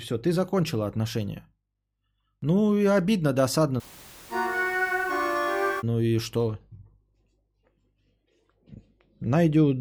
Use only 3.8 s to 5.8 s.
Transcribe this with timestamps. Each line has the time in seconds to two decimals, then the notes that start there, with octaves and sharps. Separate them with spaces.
4.31 A#3 F4 F#4 A#5
4.53 F#5
5.09 D4 F4 C#6
5.45 G4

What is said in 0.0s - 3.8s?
все. Ты закончила отношения. Ну, и обидно, досадно,